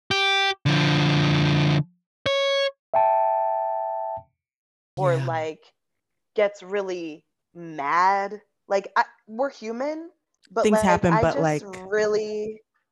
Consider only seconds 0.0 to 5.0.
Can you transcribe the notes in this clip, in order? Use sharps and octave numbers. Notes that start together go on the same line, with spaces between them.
G4
D3 F3
C#5
E5 G5 A5